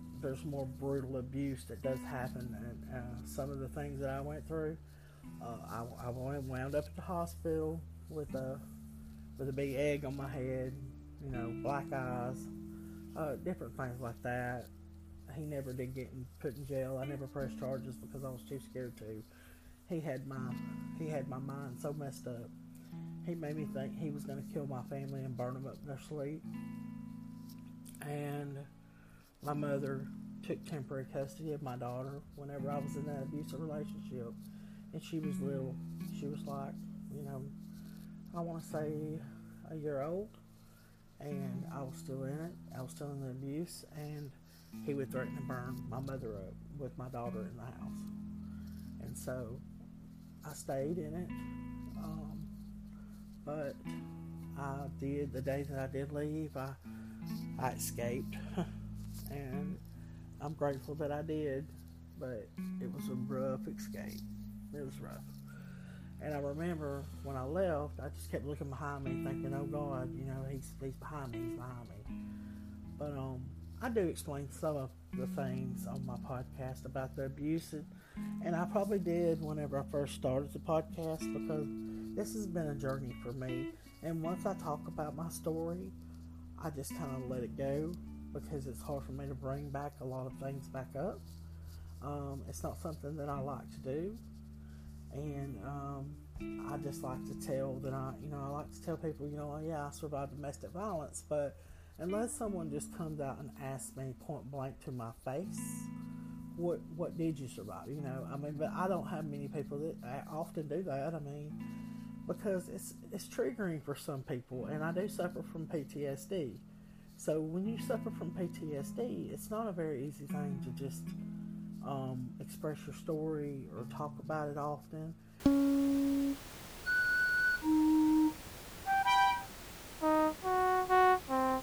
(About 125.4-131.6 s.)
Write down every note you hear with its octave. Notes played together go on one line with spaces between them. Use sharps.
C#4
F#6
D#4
G5
G5 B5
D#4
F#4
F#4
C4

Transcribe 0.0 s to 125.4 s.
there's more brutal abuse that does happen, and uh, some of the things that I went through, uh, I, I wound up at the hospital with a with a big egg on my head, you know, black eyes, uh, different things like that. He never did get put in jail. I never pressed charges because I was too scared to. He had my he had my mind so messed up. He made me think he was going to kill my family and burn them up in their sleep. And my mother took temporary custody of my daughter whenever I was in that abusive relationship. And she was little. She was like, you know, I want to say a year old. And I was still in it. I was still in the abuse. And he would threaten to burn my mother up with my daughter in the house. And so I stayed in it. But I did, the day that I did leave, I, I escaped. and I'm grateful that I did, but it was a rough escape. It was rough. And I remember when I left, I just kept looking behind me, thinking, "Oh God, you know, he's he's behind me, he's behind me." But um, I do explain some of the things on my podcast about the abuse, and, and I probably did whenever I first started the podcast because this has been a journey for me. And once I talk about my story, I just kind of let it go because it's hard for me to bring back a lot of things back up. Um, it's not something that I like to do, and um, I just like to tell that I, you know, I like to tell people, you know, yeah, I survived domestic violence, but unless someone just comes out and asks me point blank to my face, what what did you survive? You know, I mean, but I don't have many people that often do that. I mean, because it's it's triggering for some people, and I do suffer from PTSD. So when you suffer from PTSD, it's not a very easy thing to just um, express your story or talk about it often